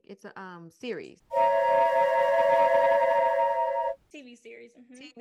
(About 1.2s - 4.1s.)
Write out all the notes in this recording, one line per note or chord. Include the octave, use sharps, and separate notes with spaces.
C5 C#5 E5 A#5